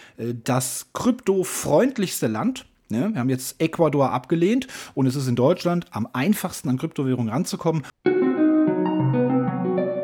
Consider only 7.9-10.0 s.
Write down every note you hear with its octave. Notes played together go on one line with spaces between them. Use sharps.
F#4
C4
D#4
F#3
A#5
C3
B3
C4
F#3
F#4
D5